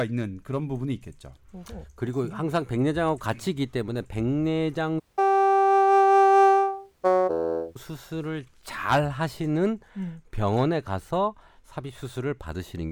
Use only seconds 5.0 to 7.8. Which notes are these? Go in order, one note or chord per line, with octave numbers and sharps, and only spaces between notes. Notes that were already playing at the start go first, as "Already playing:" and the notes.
G4
F#3
E2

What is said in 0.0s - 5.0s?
있는 그런 부분이 있겠죠. 그리고 항상 백내장하고 같이 있기 때문에 백내장